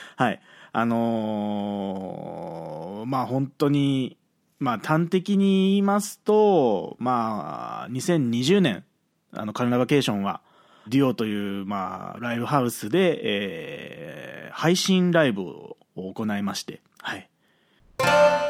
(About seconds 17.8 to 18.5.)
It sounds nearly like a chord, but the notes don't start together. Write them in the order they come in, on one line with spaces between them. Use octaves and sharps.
C4 F3 D4